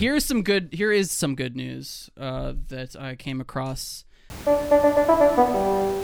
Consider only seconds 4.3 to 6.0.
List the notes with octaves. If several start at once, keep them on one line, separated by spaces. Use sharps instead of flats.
D4
D4
D4
D4
E4
D4
B3
G3